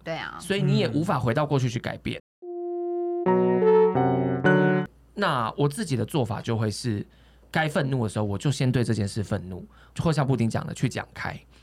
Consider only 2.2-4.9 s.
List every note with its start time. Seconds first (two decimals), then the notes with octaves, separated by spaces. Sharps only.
2.43 F4
3.26 B2 F#3 A#5
3.62 A4
3.95 F#2 C3 F#5
4.44 D3 D#3 F#3 F#6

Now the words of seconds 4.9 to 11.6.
嗯，那我自己的做法就会是，该愤怒的时候，我就先对这件事愤怒，或像布丁讲的去讲开。